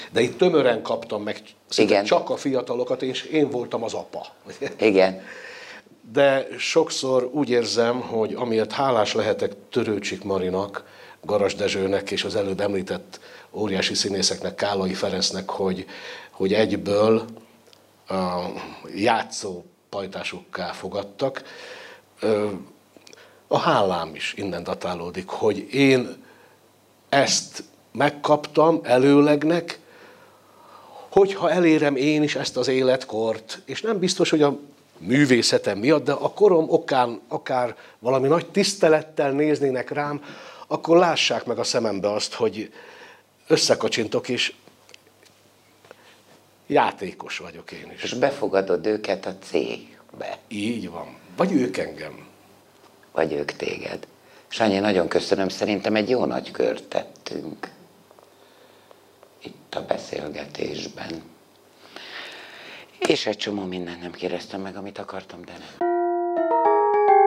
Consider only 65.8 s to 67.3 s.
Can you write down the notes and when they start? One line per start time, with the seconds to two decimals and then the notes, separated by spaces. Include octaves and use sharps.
65.81 F4 F5
66.37 E4 E5
66.51 A#4 A#5
66.65 G#4 G#5
66.94 G#4 G#5
67.08 G4 G5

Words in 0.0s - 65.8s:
De itt tömören kaptam meg Igen. csak a fiatalokat, és én voltam az apa. Igen. De sokszor úgy érzem, hogy amiért hálás lehetek Törőcsik Marinak, Garas Dezsőnek és az előbb említett óriási színészeknek, Kálai Ferencnek, hogy, hogy egyből a játszó pajtásukká fogadtak. A hálám is innen datálódik, hogy én ezt megkaptam előlegnek, hogyha elérem én is ezt az életkort, és nem biztos, hogy a művészetem miatt, de a korom okán akár valami nagy tisztelettel néznének rám, akkor lássák meg a szemembe azt, hogy összekacsintok, és játékos vagyok én is. És befogadod őket a cégbe, Így van. Vagy ők engem. vagy ők téged. Sanyi, nagyon köszönöm, szerintem egy jó nagy kört tettünk itt a beszélgetésben. És egy csomó mindent nem kérdeztem meg, amit akartam, de nem.